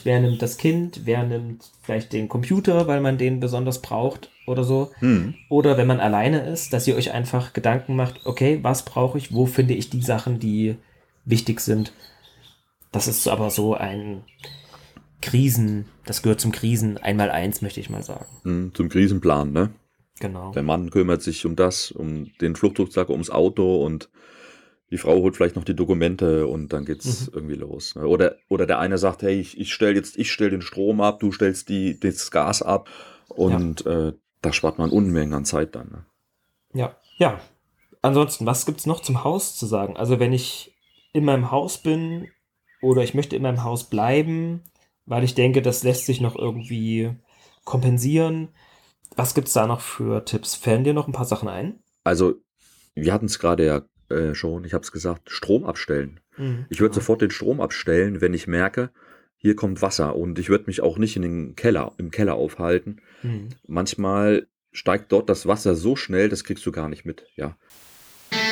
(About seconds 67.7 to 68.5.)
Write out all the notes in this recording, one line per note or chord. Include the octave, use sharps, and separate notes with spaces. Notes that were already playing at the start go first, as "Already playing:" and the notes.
A3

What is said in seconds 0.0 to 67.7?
Wer nimmt das Kind? Wer nimmt vielleicht den Computer, weil man den besonders braucht oder so? Mhm. Oder wenn man alleine ist, dass ihr euch einfach Gedanken macht, okay, was brauche ich? Wo finde ich die Sachen, die wichtig sind? Das ist aber so ein Krisen, das gehört zum Krisen einmal eins, möchte ich mal sagen. Mhm. Zum Krisenplan, ne? Genau. Der Mann kümmert sich um das, um den Fluchtrucksack, ums Auto und die Frau holt vielleicht noch die Dokumente und dann geht's Mhm. irgendwie los. ne? Oder, oder der eine sagt, hey, ich, ich stell jetzt, ich stell den Strom ab, du stellst die, das Gas ab und äh, da spart man Unmengen an Zeit dann. Ne? Ja. Ja. Ansonsten, was gibt's noch zum Haus zu sagen? Also, wenn ich in meinem Haus bin oder ich möchte in meinem Haus bleiben, weil ich denke, das lässt sich noch irgendwie kompensieren. Was gibt's da noch für Tipps? Fallen dir noch ein paar Sachen ein? Also, wir hatten es gerade ja äh, schon, ich habe es gesagt, Strom abstellen. Mhm. Ich würde sofort den Strom abstellen, wenn ich merke, hier kommt Wasser und ich würde mich auch nicht in den Keller, im Keller aufhalten. Mhm. Manchmal steigt dort das Wasser so schnell, das kriegst du gar nicht mit, ja.